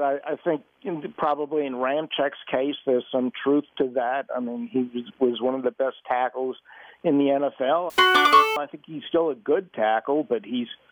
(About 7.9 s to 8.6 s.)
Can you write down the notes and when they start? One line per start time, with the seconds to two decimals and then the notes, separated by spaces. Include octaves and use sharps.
7.98 F#4 C6
8.15 D4 D6
8.25 D6
8.33 A4 C#6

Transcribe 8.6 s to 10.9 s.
I think he's still a good tackle, but he's